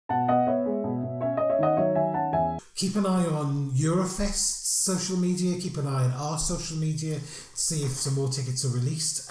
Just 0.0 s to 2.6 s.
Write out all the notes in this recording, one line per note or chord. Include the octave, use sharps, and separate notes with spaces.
B2 F#5 A5
B3 D#5 F#5
B3 C#5 E5
G#3
B2
B2
C#4 C#5 E5
C#4 D#5
C#5 E5
D#3 D#5 F#5
F#3 C#5 E5
D#3 E5 G#5
C#4 F#5 A5
E2 E5 G#5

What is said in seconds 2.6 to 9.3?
Keep an eye on Eurofest's social media. Keep an eye on our social media. See if some more tickets are released.